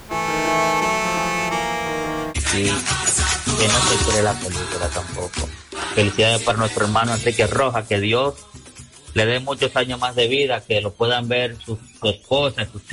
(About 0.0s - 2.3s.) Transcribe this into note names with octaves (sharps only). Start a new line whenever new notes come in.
E3 A3
D#3
E3
F#3 A3
F3
E3
E3 A#3
D#3
D#3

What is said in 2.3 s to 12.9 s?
y que no se cree la película tampoco. Felicidades para nuestro hermano Enrique Rojas, que Dios le dé muchos años más de vida, que lo puedan ver su, su esposa, sus